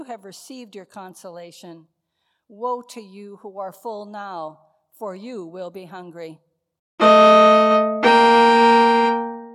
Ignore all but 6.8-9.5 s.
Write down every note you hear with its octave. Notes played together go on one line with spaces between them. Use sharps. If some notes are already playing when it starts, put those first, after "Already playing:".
A3 D#5
A#3 G5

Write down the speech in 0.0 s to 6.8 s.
have received your consolation. Woe to you who are full now, for you will be hungry.